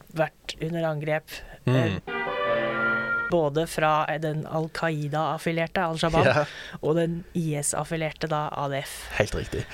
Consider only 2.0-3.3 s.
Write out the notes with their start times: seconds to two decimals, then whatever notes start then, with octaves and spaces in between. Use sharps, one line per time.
2.07 A#3 G4
2.27 B4 D5
2.45 A2 C3
2.69 A#4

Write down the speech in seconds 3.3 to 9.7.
Både fra den Al Qaida-affilierte Al Shabaab Ja. og den IS-affilierte ADF. Helt riktig.